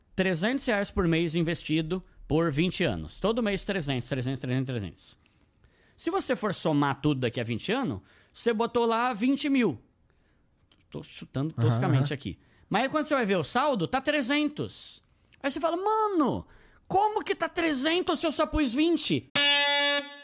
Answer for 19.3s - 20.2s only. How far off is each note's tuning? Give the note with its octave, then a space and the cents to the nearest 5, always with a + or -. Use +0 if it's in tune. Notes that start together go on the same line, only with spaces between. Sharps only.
D4 -45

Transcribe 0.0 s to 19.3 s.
300 reais por mês investido por 20 anos. Todo mês 300, 300, 300, 300. Se você for somar tudo daqui a 20 anos, você botou lá 20 mil. Tô chutando toscamente uhum. aqui. Mas aí quando você vai ver o saldo, tá 300. Aí você fala, mano, como que tá 300 se eu só pus 20?